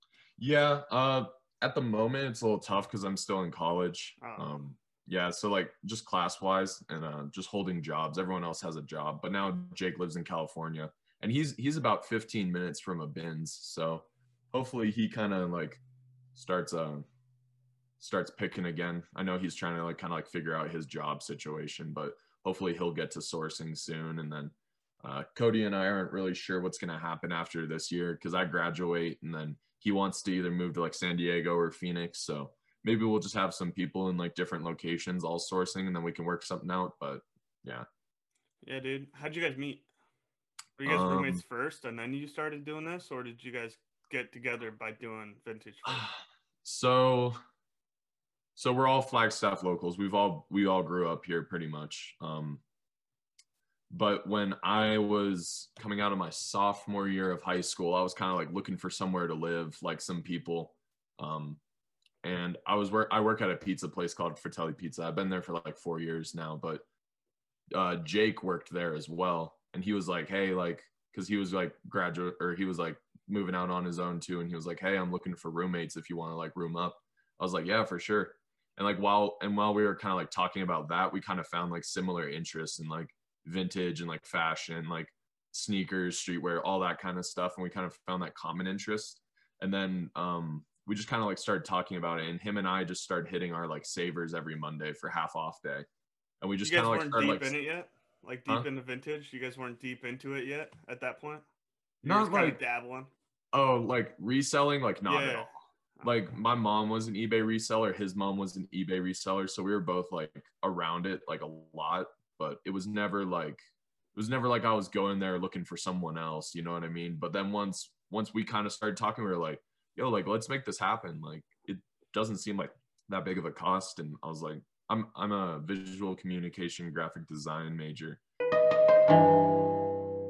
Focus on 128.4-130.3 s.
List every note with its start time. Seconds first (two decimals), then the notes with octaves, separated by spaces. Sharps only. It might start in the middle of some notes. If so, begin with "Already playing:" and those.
Already playing: B4
128.52 D#5
128.71 D#5
128.88 C5
129.08 G2 E3